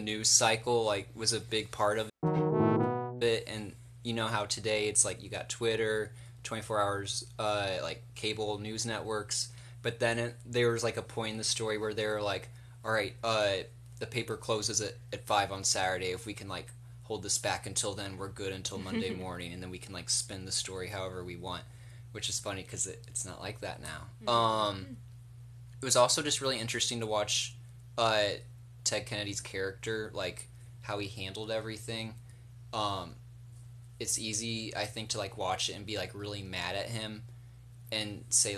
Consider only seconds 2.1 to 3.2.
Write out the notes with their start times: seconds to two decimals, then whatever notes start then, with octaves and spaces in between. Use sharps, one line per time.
2.23 D#3 F#3
2.36 D#3
2.51 B2 A3
2.60 A2
2.69 B2
2.79 B3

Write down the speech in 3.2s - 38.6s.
it, and you know how today it's like you got Twitter, twenty four hours, uh, like cable news networks, but then it, there was like a point in the story where they were like, all right, uh, the paper closes at, at five on Saturday. If we can like hold this back until then, we're good until Monday morning, and then we can like spin the story however we want, which is funny because it, it's not like that now. Um, it was also just really interesting to watch uh, Ted Kennedy's character, like how he handled everything. Um, it's easy, I think, to like watch it and be like really mad at him, and say